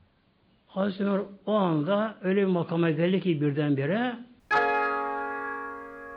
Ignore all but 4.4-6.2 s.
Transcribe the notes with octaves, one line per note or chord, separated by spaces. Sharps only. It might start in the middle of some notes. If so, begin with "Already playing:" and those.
A#3 C#4 G#4 G#5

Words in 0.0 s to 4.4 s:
Hazreti Ömer o anda öyle bir makama geldi ki birdenbire